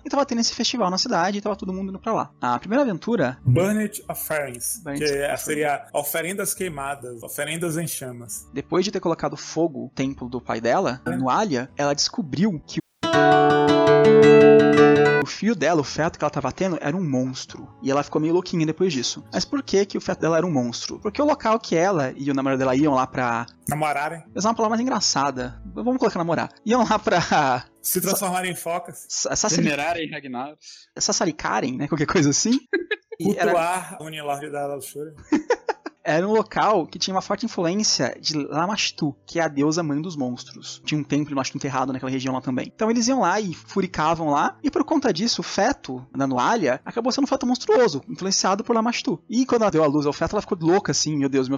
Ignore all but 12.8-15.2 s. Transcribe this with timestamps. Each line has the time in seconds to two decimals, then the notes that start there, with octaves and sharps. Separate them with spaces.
13.03 E4
13.13 D3 F#4
13.32 D4
13.50 D4
13.68 D4 E4
13.87 D3
14.05 A3
14.22 D3 E5
14.41 D3
14.59 D3
14.73 D3 D5 E5
14.96 D3
15.05 B4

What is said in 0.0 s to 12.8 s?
E tava tendo esse festival na cidade e tava todo mundo indo pra lá. A primeira aventura Burned Offerings, Burned que Offerings. seria oferendas queimadas, oferendas em chamas. Depois de ter colocado fogo no templo do pai dela, no Alia, ela descobriu que